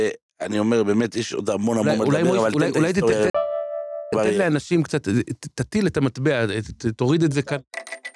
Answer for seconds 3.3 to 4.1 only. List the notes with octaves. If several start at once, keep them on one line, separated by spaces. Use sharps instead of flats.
D5 E5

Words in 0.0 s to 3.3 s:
אני אומר, באמת, יש עוד המון המון מה לדבר, אבל תן את ההיסטוריה.